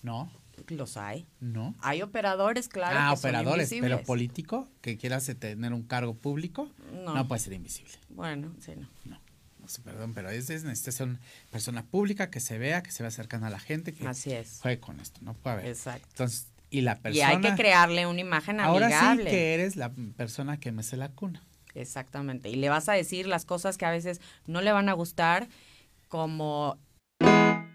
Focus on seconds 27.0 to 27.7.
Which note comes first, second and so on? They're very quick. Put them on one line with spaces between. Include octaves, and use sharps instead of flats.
E3 B3 G#3